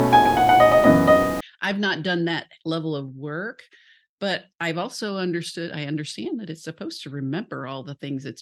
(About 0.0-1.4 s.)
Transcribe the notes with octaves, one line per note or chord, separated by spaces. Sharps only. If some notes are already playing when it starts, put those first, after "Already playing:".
Already playing: B2 A3 C#4
G#5
G#5
F#5
F#5
D#5
D#5
F#2 E3 B3 D#5
D#5